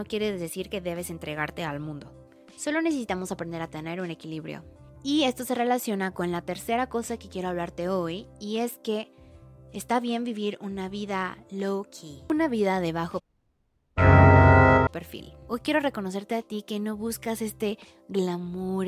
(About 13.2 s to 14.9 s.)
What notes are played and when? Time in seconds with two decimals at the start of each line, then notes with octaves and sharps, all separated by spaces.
13.98 C#2 F#2 C3 E3 G#3 C4 A#4 E5